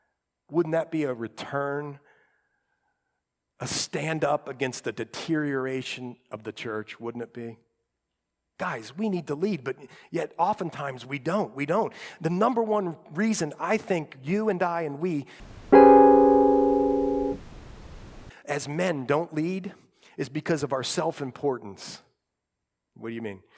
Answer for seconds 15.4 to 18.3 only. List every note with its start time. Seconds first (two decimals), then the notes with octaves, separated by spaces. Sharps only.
15.72 C#4 G4 G#4 B4 C5 G#5